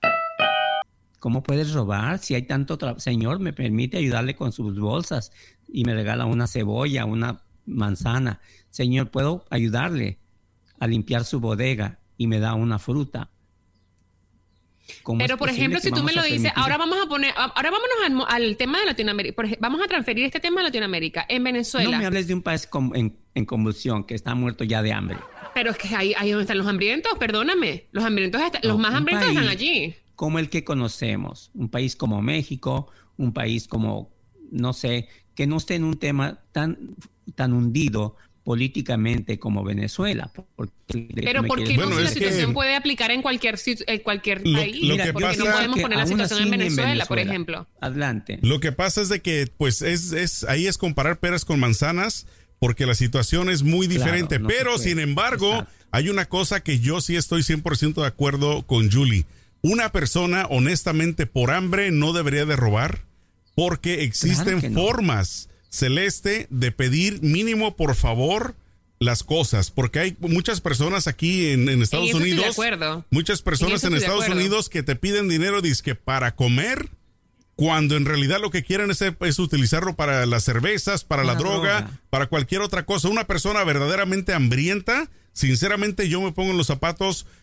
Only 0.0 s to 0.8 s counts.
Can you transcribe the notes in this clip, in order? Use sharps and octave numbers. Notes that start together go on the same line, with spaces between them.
E5
D#5 F#5 G5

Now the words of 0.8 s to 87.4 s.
¿Cómo puedes robar si hay tanto trabajo? Señor, me permite ayudarle con sus bolsas y me regala una cebolla, una manzana. Señor, puedo ayudarle a limpiar su bodega y me da una fruta. ¿Cómo Pero, por ejemplo, si tú me lo dices, ahora vamos a poner, ahora vámonos al, al tema de Latinoamérica. Vamos a transferir este tema a Latinoamérica. En No Venezuela. me hables de un país en, en convulsión que está muerto ya de hambre. Pero es que ahí, ahí donde están los hambrientos, perdóname. Los hambrientos, los No, más hambrientos están allí. Como el que conocemos, un país como México, un país como, no sé, que no esté en un tema tan, tan hundido políticamente como Venezuela. Porque, Pero ¿por qué Bueno, no si la que- situación puede aplicar en cualquier, en cualquier Lo- país? lo Mira, que Porque pasa- no podemos que poner la situación en Venezuela, por ejemplo. Adelante. Lo que pasa es de que, pues, es, es ahí es comparar peras con manzanas, porque la situación es muy Claro, diferente. no pero, sin embargo, Exacto. hay una cosa que yo sí estoy 100% de acuerdo con Julie. Una persona, honestamente, por hambre no debería de robar, porque existen Claro que no. formas, Celeste, de pedir mínimo, por favor, las cosas, porque hay muchas personas aquí en, en Estados eso estoy de Unidos, acuerdo. muchas personas en, de Estados. Unidos que te piden dinero dizque para comer, cuando en realidad lo que quieren es, es utilizarlo para las cervezas, para la droga, droga. para cualquier otra cosa. Una persona verdaderamente hambrienta, sinceramente yo me pongo en los zapatos,